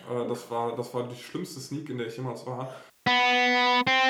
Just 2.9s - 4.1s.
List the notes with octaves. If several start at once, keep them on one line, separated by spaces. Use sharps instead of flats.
B3
C4